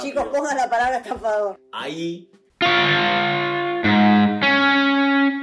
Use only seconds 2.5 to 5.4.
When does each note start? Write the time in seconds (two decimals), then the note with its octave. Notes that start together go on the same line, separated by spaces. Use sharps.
2.62 F4 C#5
3.85 G#2
4.43 C#4